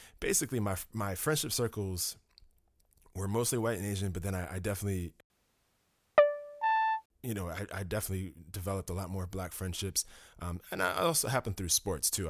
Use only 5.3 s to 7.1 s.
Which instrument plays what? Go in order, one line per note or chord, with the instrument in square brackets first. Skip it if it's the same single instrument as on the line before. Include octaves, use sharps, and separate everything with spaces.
[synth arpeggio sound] D5
[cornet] A5